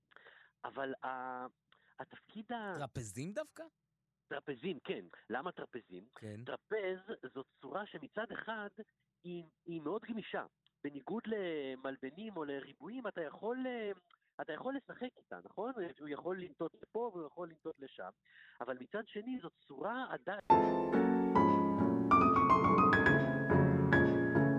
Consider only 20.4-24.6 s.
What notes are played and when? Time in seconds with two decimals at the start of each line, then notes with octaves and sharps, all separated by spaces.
20.50 E3 G#3 C4 F4 A4 A5
20.93 F#3 A#3 C#4 F#4 A4
21.35 G#2 F3 G#3 C#4 B5
21.78 A#2 F#3 A3 C#4
22.11 D6
22.21 C3 F3 A3 D#6
22.36 C#6
22.50 C6
22.64 G2 E3 A3 D4 C#6
22.78 D#6
22.93 G#6
23.06 C#3 E3 A3 C4 E4 G#6
23.50 F2 C#3 F#3 A3
23.92 A#2 F3 G#3 C#4 G#6
24.35 C#3 E3 A3 C#4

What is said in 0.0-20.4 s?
אבל ה, התפקיד ה... טרפזים דווקא? טרפזים, כן. למה טרפזים? כן. טרפז זאת צורה שמצד אחד היא, היא מאוד גמישה. בניגוד למלבנים או לריבועים, אתה יכול, אה, אתה יכול לשחק איתה, נכון? הוא יכול לנטות לפה והוא יכול לנטות לשם, אבל מצד שני זאת צורה,